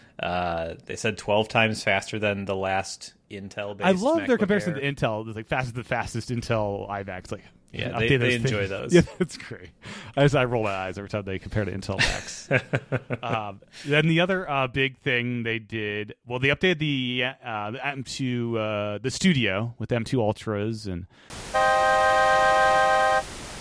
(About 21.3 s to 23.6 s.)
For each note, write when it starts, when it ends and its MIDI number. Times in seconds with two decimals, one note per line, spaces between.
21.54 23.18 72
21.54 23.18 75
21.54 23.18 79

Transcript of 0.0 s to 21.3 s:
Uh, they said twelve times faster than the last Intel. I love their comparison Air. to Intel. It's like fastest the fastest Intel iMacs. Like yeah, they, they enjoy those. Yeah, it's great. I just I roll my eyes every time they compare to Intel Macs. um, then the other uh, big thing they did, well, they updated the uh, the M2 uh, the Studio with M2 Ultras and